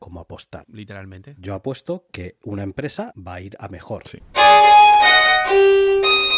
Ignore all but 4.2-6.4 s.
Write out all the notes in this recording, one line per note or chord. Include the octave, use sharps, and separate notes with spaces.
G#4 D5
G#5
D#5 F#5
G4
D#6